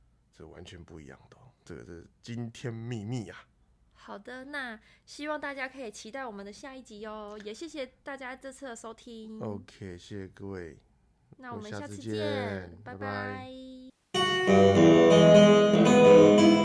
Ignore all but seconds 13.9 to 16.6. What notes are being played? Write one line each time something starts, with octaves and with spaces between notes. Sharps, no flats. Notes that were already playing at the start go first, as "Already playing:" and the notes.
F#4
G2
E2
G#3
G#3
A1
B3
G#2
E4